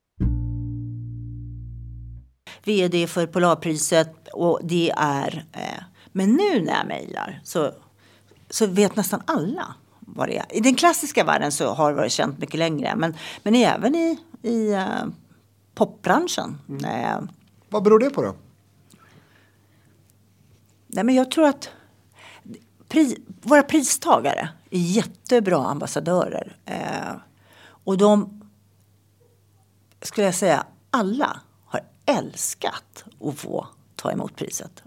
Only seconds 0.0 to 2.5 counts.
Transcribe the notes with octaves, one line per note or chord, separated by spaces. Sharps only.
A#1 D4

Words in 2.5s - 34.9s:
vd för Polarpriset och det är. Eh, men nu när jag mejlar så, så vet nästan alla vad det är. I den klassiska världen så har det varit känt mycket längre. Men, men även i, i eh, popbranschen. Mm. Eh, Vad beror det på då? Nej, men jag tror att pri, våra pristagare är jättebra ambassadörer. Eh, och de, skulle jag säga, alla har älskat att få ta emot priset.